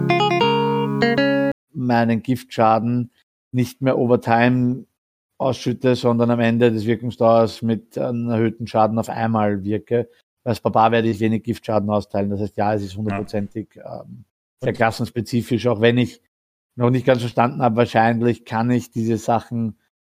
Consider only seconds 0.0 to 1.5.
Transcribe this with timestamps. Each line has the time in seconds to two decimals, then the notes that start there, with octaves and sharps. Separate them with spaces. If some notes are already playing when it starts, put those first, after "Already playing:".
Already playing: C#3 F3 G#3
0.10 F4
0.20 G#4
0.31 F4
0.41 C#3 G#3 A#4
1.02 A#3
1.18 C#4